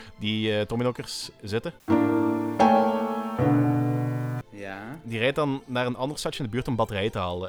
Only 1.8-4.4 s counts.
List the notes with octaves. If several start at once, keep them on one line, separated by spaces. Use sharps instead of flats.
A2 A#3 D4
A3 A#3 C#5 G5 G#5
B2 D3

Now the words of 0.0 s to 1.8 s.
die Tommyknockers zitten.